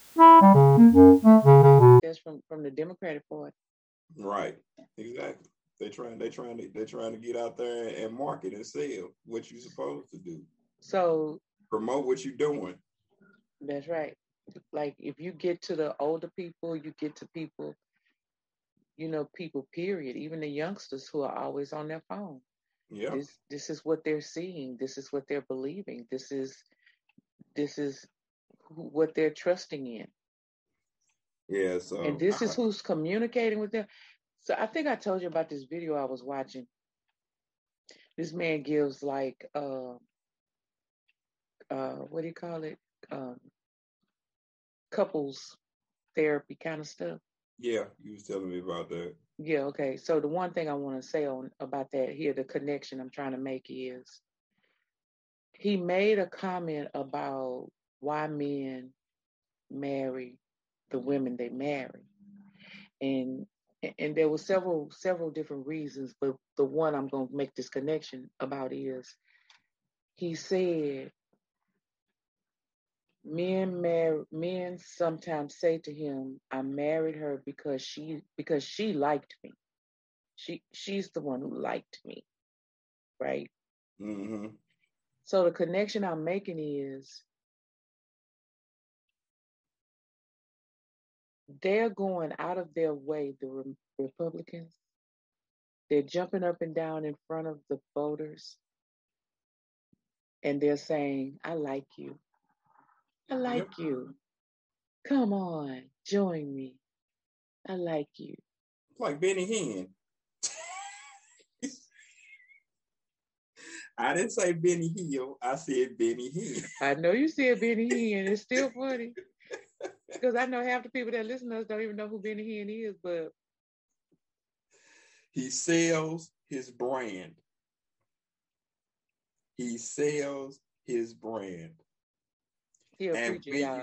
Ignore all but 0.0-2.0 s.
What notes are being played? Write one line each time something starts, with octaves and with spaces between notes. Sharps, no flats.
E4
G3
C#3
A#3
F#2
A3
C#3
C#3
B2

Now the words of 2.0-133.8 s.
this from, from the Democratic Party. Right. Exactly. They trying they trying to they're trying to get out there and market and sell what you're supposed to do. So promote what you're doing. That's right. Like if you get to the older people, you get to people, you know, people, period, even the youngsters who are always on their phone. Yeah. This this is what they're seeing. This is what they're believing. This is this is what they're trusting in. Yeah. So and this is who's communicating with them. So I think I told you about this video I was watching. This man gives like uh uh what do you call it? Um couples therapy kind of stuff. Yeah, you was telling me about that. Yeah, okay. So the one thing I want to say on about that here, the connection I'm trying to make is he made a comment about why men marry the women they marry. And and there were several several different reasons, but the one I'm going to make this connection about is he said men mar- men sometimes say to him i married her because she because she liked me she she's the one who liked me right mm-hmm. so the connection i'm making is they're going out of their way the Re- republicans they're jumping up and down in front of the voters and they're saying i like you I like yep. you. Come on, join me. I like you. Like Benny Hinn. I didn't say Benny Hill. I said Benny Hinn. I know you said Benny Hinn. It's still funny. because I know half the people that listen to us don't even know who Benny Hinn is, but he sells his brand. He sells his brand and when